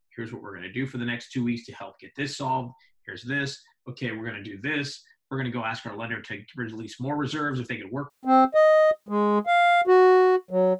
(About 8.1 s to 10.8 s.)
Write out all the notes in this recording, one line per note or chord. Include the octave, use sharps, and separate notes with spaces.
C4
D#5
G#3
F5
F#4
F#3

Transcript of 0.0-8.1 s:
Here's what we're going to do for the next two weeks to help get this solved. Here's this. Okay, we're going to do this. We're going to go ask our lender to release more reserves if they could work